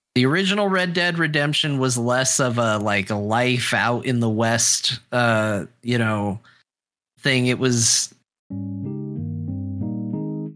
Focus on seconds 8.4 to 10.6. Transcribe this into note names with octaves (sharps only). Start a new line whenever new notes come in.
G#2 G3 C#4
C#3 G#3 D#4 G4
G2 D#3 A#3
G2 G3 C4
A#2 G3 A#3 D#4
D#3 G#3 C4 D#4 G#4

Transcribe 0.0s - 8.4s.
the original Red Dead Redemption was less of a like a life out in the West, uh, you know, thing. It was